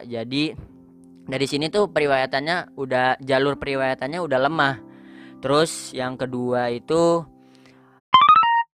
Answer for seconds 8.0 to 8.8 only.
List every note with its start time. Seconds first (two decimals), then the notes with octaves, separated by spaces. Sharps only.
8.14 C6
8.21 D6
8.29 D#6
8.36 E6
8.43 A#5